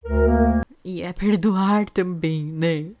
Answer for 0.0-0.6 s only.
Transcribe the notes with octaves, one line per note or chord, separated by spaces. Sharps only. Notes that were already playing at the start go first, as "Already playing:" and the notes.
D2 A#4
A#3